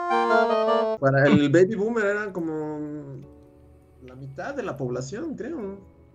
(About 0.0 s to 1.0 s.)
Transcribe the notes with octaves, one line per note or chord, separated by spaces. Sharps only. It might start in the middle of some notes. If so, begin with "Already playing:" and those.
Already playing: F4
A#3 G5
A3 F5
A3 D#5
A#3 D5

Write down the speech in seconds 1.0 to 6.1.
Para el baby boomer eran como la mitad de la población, creo,